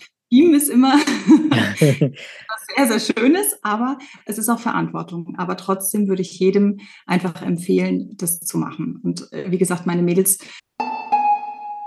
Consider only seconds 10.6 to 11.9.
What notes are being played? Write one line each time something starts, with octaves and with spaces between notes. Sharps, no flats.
A5
G#5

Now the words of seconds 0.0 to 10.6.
Team ist immer was sehr, sehr Schönes, aber es ist auch Verantwortung. Aber trotzdem würde ich jedem einfach empfehlen, das zu machen. Und äh, wie gesagt, meine Mädels,